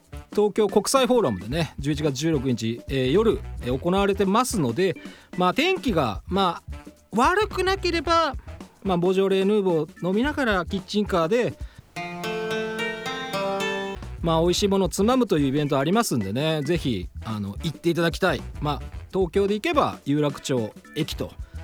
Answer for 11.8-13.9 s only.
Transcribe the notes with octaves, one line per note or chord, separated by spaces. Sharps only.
F3
A3
A3
A#4
C4
G3
A4